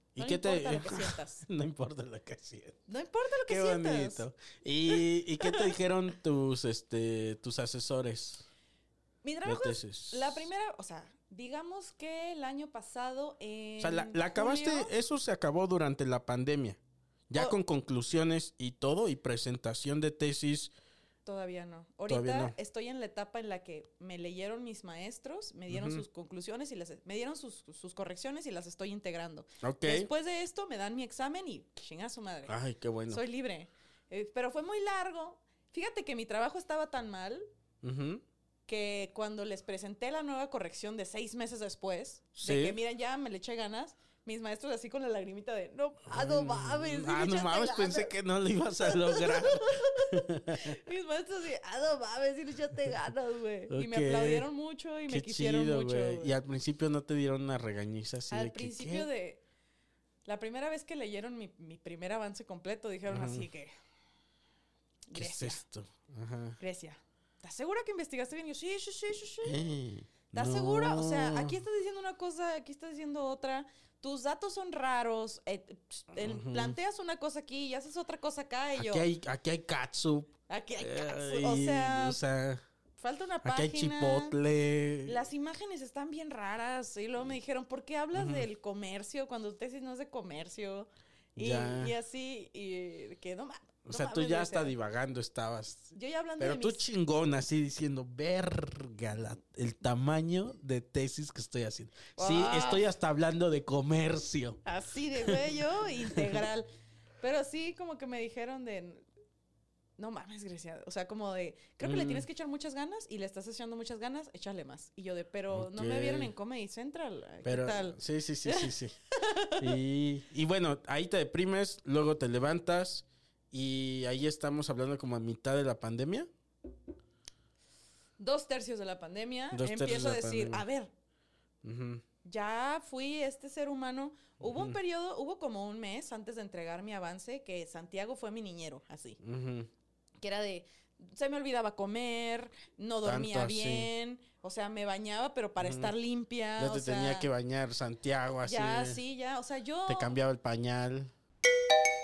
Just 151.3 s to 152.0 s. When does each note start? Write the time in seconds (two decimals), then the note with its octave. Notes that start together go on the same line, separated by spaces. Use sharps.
151.44 B4 B6 C#7
151.70 D#5 G5
151.85 C#7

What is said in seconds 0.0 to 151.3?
¿Y No qué te- importa lo que sientas. no importa lo que sientas. No importa lo que Qué sientas. bonito. ¿Y, y qué te dijeron tus, este, tus asesores? Mi trabajo es la primera, o sea, digamos que el año pasado en O sea, la, la acabaste, eso se acabó durante la pandemia. Ya Oh. con conclusiones y todo, y presentación de tesis. Todavía no. Ahorita Todavía no. estoy en la etapa en la que me leyeron mis maestros, me dieron sus conclusiones y las me dieron sus, sus correcciones y las estoy integrando. Ok. Después de esto me dan mi examen y chinga su madre. Ay, qué bueno. Soy libre. Eh, pero fue muy largo. Fíjate que mi trabajo estaba tan mal que cuando les presenté la nueva corrección de seis meses después, Sí. de que miren, ya me le eché ganas, mis maestros así con la lagrimita de, no, ah, no mames. Ah, no mames, pensé ganas". que no lo ibas a lograr. Mis maestros así, ah, no mames, le echaste ganas, güey. Y me aplaudieron mucho y me quisieron chido, mucho. Y al principio no te dieron una regañiza así Al de que, principio de... La primera vez que leyeron mi, mi primer avance completo, dijeron así que... ¿Qué es Grecia, esto? Ajá. Grecia. ¿Estás segura que investigaste bien? Y yo, sí, sí, sí, sí, sí. Eh, ¿Estás no. segura? O sea, aquí estás diciendo una cosa, aquí estás diciendo otra. Tus datos son raros. eh, Planteas una cosa aquí y haces otra cosa acá. Y yo, Aquí hay, aquí hay catsup. aquí hay eh, caso. O sea, o sea, falta una aquí hay página. chipotle. Las imágenes están bien raras. Y luego me dijeron, ¿por qué hablas del comercio cuando tu tesis no es de comercio? Y, así, y que no, ma- O no sea, tú ya hasta divagando estabas. Yo ya hablando Pero de tú mis... chingón, así diciendo, verga, la- el tamaño de tesis que estoy haciendo. Sí, estoy hasta hablando de comercio. Así de bello, integral. Pero sí, como que me dijeron de. No mames, Grecia. O sea, como de. Creo que le Mm. tienes que echar muchas ganas y le estás echando muchas ganas, échale más. Y yo de, pero no me vieron en Comedy Central. ¿Qué Pero tal? sí, sí, sí, sí, sí. y, y bueno, ahí te deprimes, luego te levantas y ahí estamos hablando como a mitad de la pandemia. Dos tercios de la pandemia. Dos empiezo a decir, pandemia. a ver, ya fui este ser humano. Hubo un periodo, hubo como un mes antes de entregar mi avance que Santiago fue mi niñero, así. Que era de se me olvidaba comer, no dormía Tanto así. bien, o sea, me bañaba pero para estar limpia, Ya o te sea, tenía que bañar Santiago así. ya sí, ya, o sea, yo Te cambiaba el pañal.